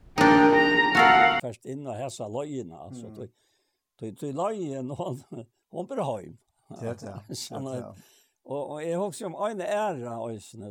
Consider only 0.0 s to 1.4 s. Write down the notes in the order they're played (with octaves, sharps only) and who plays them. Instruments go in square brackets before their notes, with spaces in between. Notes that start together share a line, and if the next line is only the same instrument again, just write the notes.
[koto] D4 D#4 [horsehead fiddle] A#4 G5
[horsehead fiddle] A#5
[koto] F#4 A4 A#4 [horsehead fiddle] F5 F#5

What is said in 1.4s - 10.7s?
først inn og hessa løyene, altså. Mm. Du, du, du løyen, hon, hon blir høym. er ja. Sånn at, Og, og jeg husker om øyne ære øyne